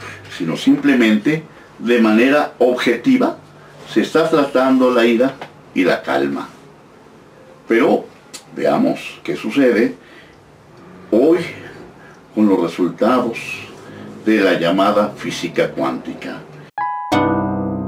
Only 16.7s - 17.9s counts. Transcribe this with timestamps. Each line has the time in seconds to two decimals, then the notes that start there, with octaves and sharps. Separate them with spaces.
16.78 G#5 B5
17.12 C2 G2 B3 C4 D4 D#4 F#5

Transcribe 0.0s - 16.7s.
sino simplemente de manera objetiva se está tratando la ira y la calma. Pero veamos qué sucede hoy con los resultados de la llamada física cuántica.